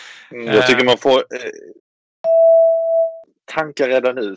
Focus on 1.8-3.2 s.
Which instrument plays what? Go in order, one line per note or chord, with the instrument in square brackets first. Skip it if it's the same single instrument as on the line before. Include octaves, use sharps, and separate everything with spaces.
[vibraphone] E5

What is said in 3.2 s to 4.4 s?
tankar redan nu.